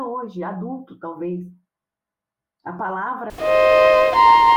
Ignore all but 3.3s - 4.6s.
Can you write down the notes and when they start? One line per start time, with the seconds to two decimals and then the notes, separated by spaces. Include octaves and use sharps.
3.42 C5 D#5
4.16 A#5 C6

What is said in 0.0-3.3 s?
hoje, adulto talvez, a palavra